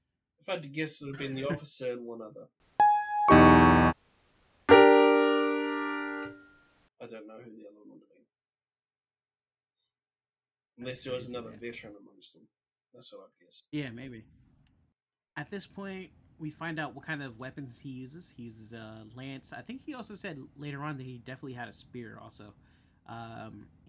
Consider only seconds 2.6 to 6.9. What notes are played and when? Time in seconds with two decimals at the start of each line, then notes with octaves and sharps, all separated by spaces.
2.80 G#5
3.28 B1 E2 D#4 G4 C#6
4.69 D4 G4 A#4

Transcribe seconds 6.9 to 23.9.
I don't know who the other one would have been. Unless there was another man. veteran amongst them. That's what I'd guess. yeah maybe at this point we find out what kind of weapons he uses he uses a lance i think he also said later on that he definitely had a spear also um